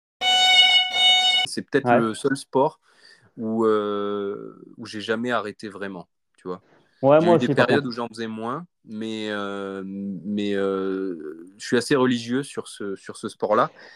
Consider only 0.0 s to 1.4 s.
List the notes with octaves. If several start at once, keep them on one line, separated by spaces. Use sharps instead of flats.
F#5
F#5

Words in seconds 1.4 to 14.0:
C'est peut-être le seul sport où, où j'ai jamais arrêté vraiment. Tu vois. Ouais, J'ai eu des périodes où j'en faisais moins, mais, euh, mais euh, je suis assez religieux sur ce, sur ce sport-là.